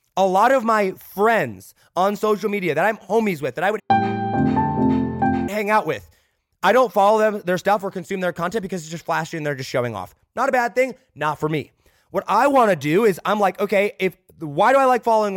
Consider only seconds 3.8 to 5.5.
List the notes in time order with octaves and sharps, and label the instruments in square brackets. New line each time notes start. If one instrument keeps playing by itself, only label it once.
[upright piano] A2 G3 G5
F2 D3 A3 G5
A5
F2 C3 A3
F2 F3 A3 G5